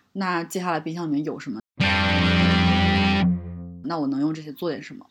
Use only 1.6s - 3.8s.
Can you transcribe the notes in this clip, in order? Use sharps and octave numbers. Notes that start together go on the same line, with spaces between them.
F2 G3 D4